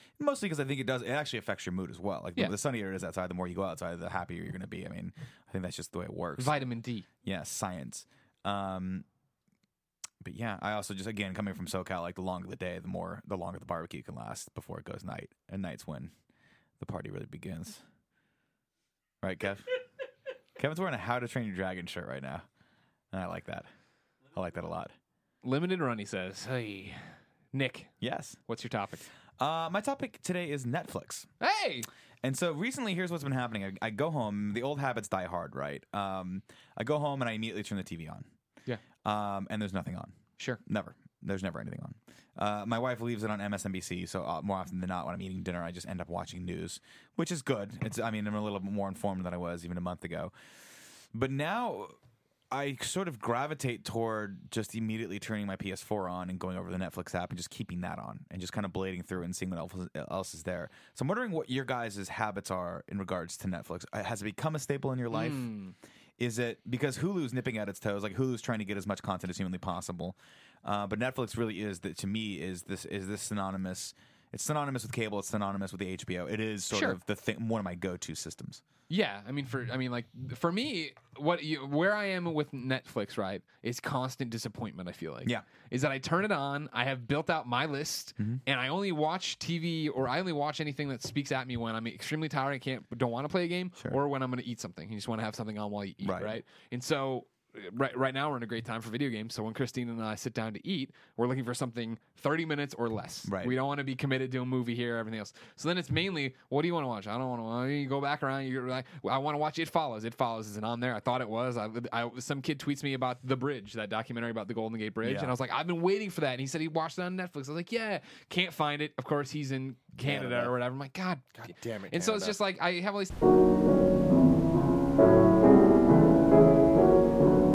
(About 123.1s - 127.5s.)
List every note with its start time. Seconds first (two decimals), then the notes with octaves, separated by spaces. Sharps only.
123.21 D3 F#3 A#3 D#4 F#4
123.66 G2 D#3 F#3 A#3 C#4
124.10 F2 C3 E3
124.54 C#2 C#3 F3
124.98 A2 F#3 A3 C#4 E4
125.43 B2 G3 C4 E4 G#4
125.87 C#2 C#3 E3 A3
126.31 E3 A3 C#4 E4 G#4
126.75 F3 A#3 C#4 F#4
127.19 D2 D3 F#3 B3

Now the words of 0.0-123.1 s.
mostly because I think it does. It actually affects your mood as well. Like Yeah. the sunnier it is outside, the more you go outside, the happier you're going to be. I mean, I think that's just the way it works. Vitamin D. yeah, science. Um, but yeah, I also just again coming from SoCal, like the longer the day, the more the longer the barbecue can last before it goes night. And nights when the party really begins. Right, Kev? Kevin's wearing a How to Train Your Dragon shirt right now, and I like that. I like that a lot. Limited run, he says. Hey, Nick, Yes. what's your topic? Uh, my topic today is Netflix. Hey, And so recently, here's what's been happening. I, I go home. The old habits die hard, right? Um, I go home and I immediately turn the TV on, um, and there's nothing on. sure. Never. There's never anything on. Uh, my wife leaves it on MSNBC, so uh, more often than not, when I'm eating dinner, I just end up watching news, which is good. It's. I mean, I'm a little bit more informed than I was even a month ago. But now, I sort of gravitate toward just immediately turning my PS4 on and going over the Netflix app and just keeping that on and just kind of blading through and seeing what else- else is there. So I'm wondering what your guys' habits are in regards to Netflix. Uh, Has it become a staple in your life? Is it because Hulu's nipping at its toes? Like Hulu's trying to get as much content as humanly possible, uh, but Netflix really is that to me is this is this synonymous. It's synonymous with cable. It's synonymous with the HBO. It is sort Sure. of the thing, one of my go-to systems. Yeah, I mean, for I mean, like for me, what you, where I am with Netflix, right, is constant disappointment. I feel like, Yeah. is that I turn it on, I have built out my list, mm-hmm. and I only watch TV or I only watch anything that speaks at me when I'm extremely tired, and can't, don't want to play a game, or when I'm going to eat something. You just want to have something on while you eat, Right. right? And so. Right, right now we're in a great time for video games. So when Christine and I sit down to eat, we're looking for something 30 minutes or less. Right. We don't want to be committed to a movie here, everything else. So then it's mainly, what do you want to watch? I don't want to. Uh, you go back around. You're like, I want to watch It Follows. It Follows isn't on there. I thought it was. I, I, some kid tweets me about the bridge, that documentary about the Golden Gate Bridge, Yeah. and I was like, I've been waiting for that. And he said he watched it on Netflix. I was like, yeah, can't find it. Of course, he's in Canada, Canada. or whatever. I'm like, God, God damn it, And so it's just like I have all these